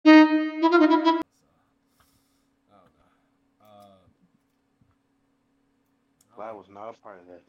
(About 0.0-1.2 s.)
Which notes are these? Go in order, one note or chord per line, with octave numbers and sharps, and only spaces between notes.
D#4
E4
F4
D#4
E4
E4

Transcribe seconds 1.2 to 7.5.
So I don't know. Uh, I I was not a part of that.